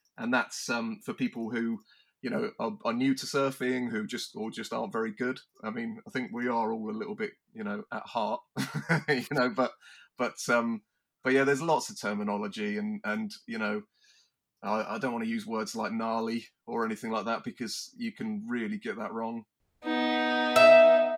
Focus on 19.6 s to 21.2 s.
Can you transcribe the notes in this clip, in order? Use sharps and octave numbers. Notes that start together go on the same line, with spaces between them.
B3 D#4
E5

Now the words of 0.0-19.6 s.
and that's um, for people who you know are, are new to surfing, who just or just aren't very good. I mean, I think we are all a little bit you know at heart, you know, but but um, but yeah, there's lots of terminology, and and you know, I, I don't want to use words like gnarly or anything like that because you can really get that wrong.